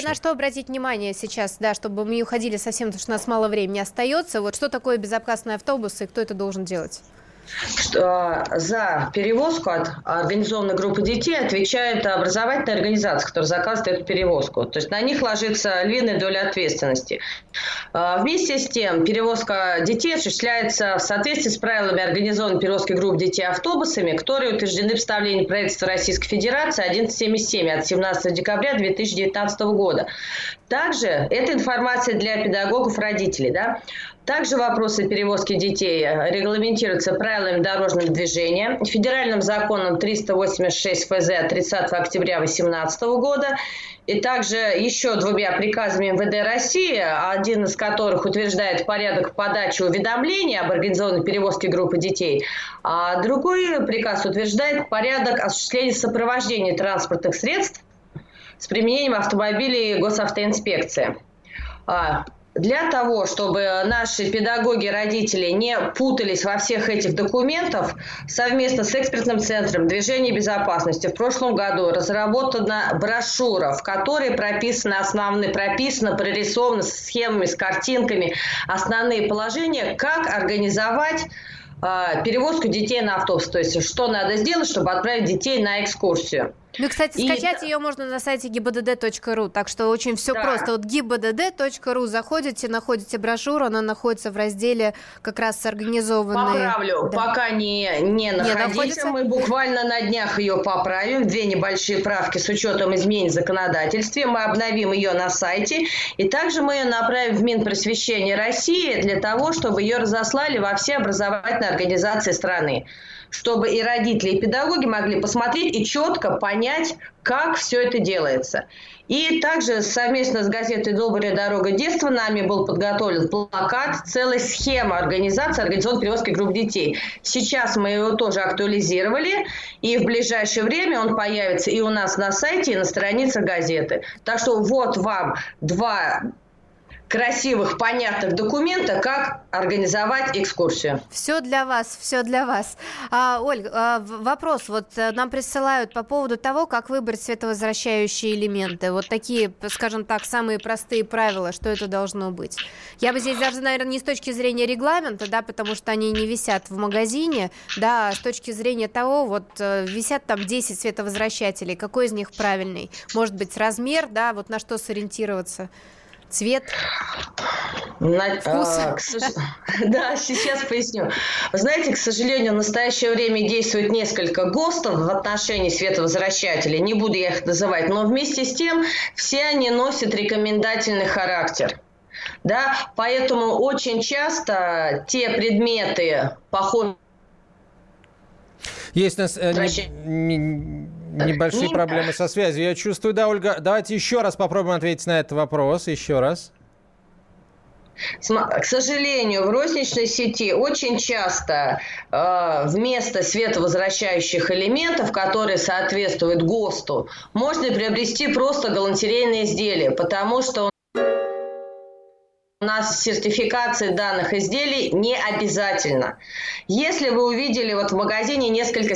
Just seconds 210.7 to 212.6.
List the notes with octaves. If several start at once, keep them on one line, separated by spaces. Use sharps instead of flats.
G4 A#4 C#5 E5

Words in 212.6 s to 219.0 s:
нас сертификация данных изделий не обязательно. Если вы увидели вот в магазине несколько